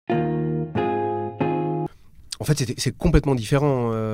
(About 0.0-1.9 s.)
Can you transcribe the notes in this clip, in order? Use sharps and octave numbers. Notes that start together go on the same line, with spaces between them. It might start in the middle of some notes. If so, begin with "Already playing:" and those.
D#2 D#3 A#3 F4
G#2 G#3 C4 F4 G#4
D#3 C4 F4 G#4